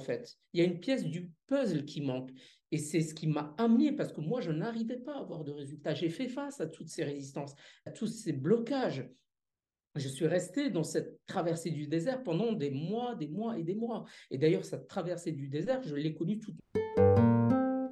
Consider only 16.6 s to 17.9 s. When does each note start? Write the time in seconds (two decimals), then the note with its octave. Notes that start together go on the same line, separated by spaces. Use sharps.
16.75 A4
16.97 G2
17.16 A#2
17.50 C4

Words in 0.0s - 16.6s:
fait. Il y a une pièce du puzzle qui manque. Et c'est ce qui m'a amené, parce que moi, je n'arrivais pas à avoir de résultats. J'ai fait face à toutes ces résistances, à tous ces blocages je suis resté dans cette traversée du désert pendant des mois, des mois et des mois. Et d'ailleurs, cette traversée du désert, je l'ai connue toute